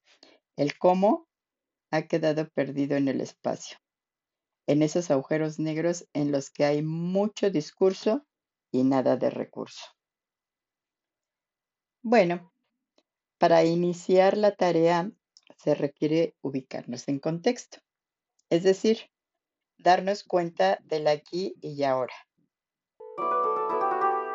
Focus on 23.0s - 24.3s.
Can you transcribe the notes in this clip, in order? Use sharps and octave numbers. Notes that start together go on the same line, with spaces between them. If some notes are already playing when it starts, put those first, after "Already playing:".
Already playing: A4 B4
F#3 B3 E4 D5
B4
A4
A4
F#3 B3 E4 A4
G4
F#4
G4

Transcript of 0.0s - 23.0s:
El cómo ha quedado perdido en el espacio, en esos agujeros negros en los que hay mucho discurso y nada de recurso. Bueno, para iniciar la tarea se requiere ubicarnos en contexto, es decir, darnos cuenta del aquí y ahora.